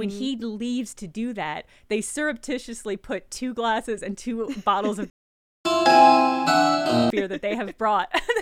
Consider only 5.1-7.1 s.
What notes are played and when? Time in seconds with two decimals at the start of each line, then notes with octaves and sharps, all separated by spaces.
5.65 E4 F4
5.86 C4 E4 G#5
6.47 D4 E5 F#5
6.86 A#2 D#4